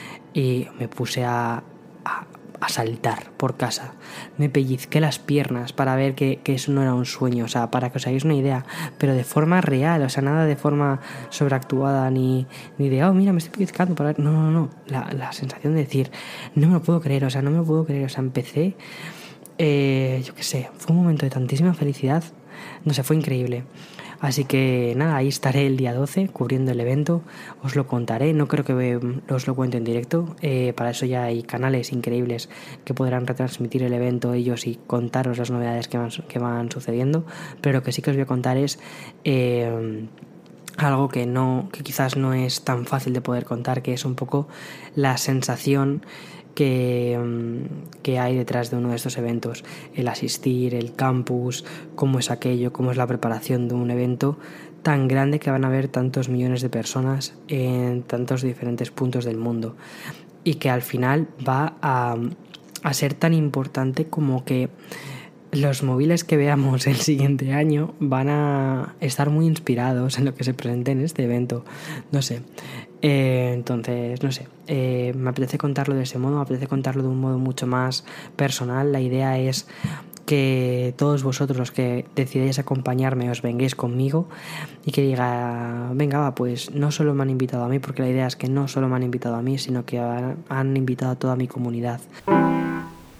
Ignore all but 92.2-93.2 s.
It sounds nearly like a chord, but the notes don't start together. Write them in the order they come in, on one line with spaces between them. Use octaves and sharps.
G3 E3 C4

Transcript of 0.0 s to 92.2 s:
Y me puse a, a, saltar por casa. Me pellizqué las piernas para ver que, que, eso no era un sueño, o sea, para que os hagáis una idea, pero de forma real, o sea, nada de forma sobreactuada ni, ni de, oh, mira, me estoy pellizcando para ver. No, no, no. La, la sensación de decir, no me lo puedo creer, o sea, no me lo puedo creer, o sea, empecé, eh, yo qué sé, fue un momento de tantísima felicidad, no sé, fue increíble. Así que nada, ahí estaré el día 12 cubriendo el evento, os lo contaré, no creo que os lo cuente en directo, eh, para eso ya hay canales increíbles que podrán retransmitir el evento ellos y contaros las novedades que van, sucediendo, pero lo que sí que os voy a contar es... Eh, algo que no que quizás no es tan fácil de poder contar que es un poco la sensación que, que, hay detrás de uno de estos eventos, el asistir, el campus, cómo es aquello, cómo es la preparación de un evento tan grande que van a haber tantos millones de personas en tantos diferentes puntos del mundo. Y que al final va a, a ser tan importante como que los móviles que veamos el siguiente año van a estar muy inspirados en lo que se presente en este evento. No sé. Eh, entonces, no sé. Eh, me apetece contarlo de ese modo, me apetece contarlo de un modo mucho más personal. La idea es que todos vosotros los que decidáis acompañarme os vengáis conmigo y que diga, venga, va, pues no solo me han invitado a mí, porque la idea es que no solo me han invitado a mí, sino que han invitado a toda mi comunidad,